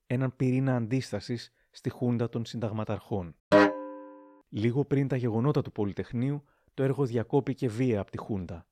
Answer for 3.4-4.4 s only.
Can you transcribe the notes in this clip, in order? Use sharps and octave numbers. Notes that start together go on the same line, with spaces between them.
G2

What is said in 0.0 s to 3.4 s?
έναν πυρήνα αντίστασης στη Χούντα των Συνταγματαρχών.